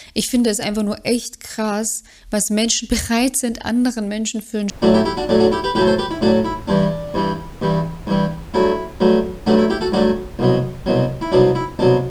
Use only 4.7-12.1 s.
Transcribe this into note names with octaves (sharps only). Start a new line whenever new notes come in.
A2 F#3 A3 D4 F#4
E4 G4
E4 G4
D4 F#4
A2 F#3 A3 D4
D4 F#4
E4 G4
G4 B4
A2 F#3 A3 G4 B4
A4 C5
G4 B4
E4
A2 F#3 A3 D4 F#4
E4
G2 E3 G3 D4
G2 E3 G3
G2 E3 G3
G2 E3 G3
G2 F#3 A3 E4
G2 F#3 A3
G2 F#3 A3 D4 F#4
E4
E4 G4
F#4 A4
G2 F#3 A3 D4 F#4
C2 B2 F#3
C2 B2 F#3
E4
C2 B2 F#3 D4
E4
C2 B2 F#3 D4